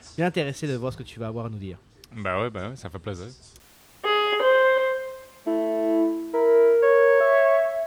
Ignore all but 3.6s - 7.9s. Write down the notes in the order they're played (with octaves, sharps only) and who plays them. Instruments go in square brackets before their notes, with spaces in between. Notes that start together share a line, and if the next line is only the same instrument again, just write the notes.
[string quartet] G#4
C5
[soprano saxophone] A3 [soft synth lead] E4
[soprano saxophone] E4 [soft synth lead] A#4
[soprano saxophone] C#5
[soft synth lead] E5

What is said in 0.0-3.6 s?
bien intéressé de voir ce que tu vas avoir à nous dire. Ben ouais, ben ouais, ça fait plaisir.